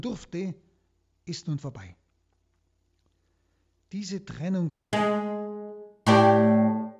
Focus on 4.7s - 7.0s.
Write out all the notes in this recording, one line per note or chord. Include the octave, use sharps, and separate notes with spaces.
G#3
A2 G4 D5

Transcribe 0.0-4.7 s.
durfte, ist nun vorbei. Diese Trennung